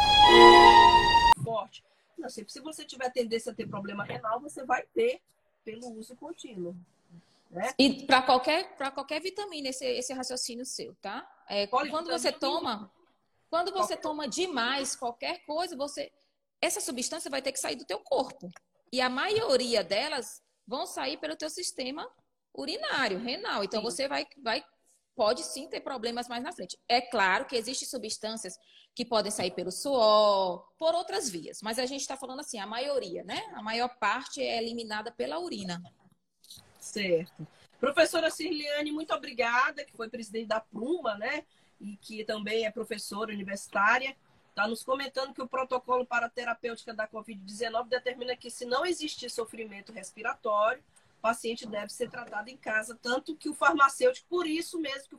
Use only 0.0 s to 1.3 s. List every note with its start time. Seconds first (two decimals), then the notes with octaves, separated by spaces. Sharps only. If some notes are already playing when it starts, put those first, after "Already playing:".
Already playing: G#5
0.26 A#3 F4 G#4 B5
0.69 A#5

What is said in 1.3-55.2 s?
forte. Não, se você tiver tendência a ter problema renal, você vai ter pelo uso contínuo. Né? E para qualquer, qualquer vitamina, esse, esse raciocínio seu, tá? É, quando você toma, quando você toma demais qualquer coisa, você essa substância vai ter que sair do teu corpo. E a maioria delas vão sair pelo teu sistema urinário, renal. Então sim. você vai, vai pode sim ter problemas mais na frente. É claro que existem substâncias que podem sair pelo suor, por outras vias, mas a gente está falando assim, a maioria, né? A maior parte é eliminada pela urina. Certo. Professora Cirliane, muito obrigada, que foi presidente da Pluma, né? E que também é professora universitária. Está nos comentando que o protocolo para a terapêutica da Covid-19 determina que, se não existir sofrimento respiratório, paciente deve ser tratado em casa, tanto que o farmacêutico, por isso mesmo que o